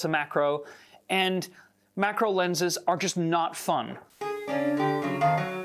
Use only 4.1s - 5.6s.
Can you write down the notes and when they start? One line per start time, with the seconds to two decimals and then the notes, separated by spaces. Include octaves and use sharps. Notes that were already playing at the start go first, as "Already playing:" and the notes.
4.21 G#4
4.48 C#3 C#4 D4
4.77 D3 G4
5.02 C#3 F#3
5.21 F2 D#3 F5
5.37 F#3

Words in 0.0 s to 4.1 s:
a macro, and macro lenses are just not fun.